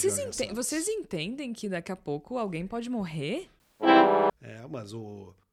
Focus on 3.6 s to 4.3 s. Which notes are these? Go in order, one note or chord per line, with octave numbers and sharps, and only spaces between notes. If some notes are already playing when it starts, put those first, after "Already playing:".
G#2 E3 G3 C4 E4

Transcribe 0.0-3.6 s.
Vocês, ente- vocês entendem que daqui a pouco alguém pode morrer?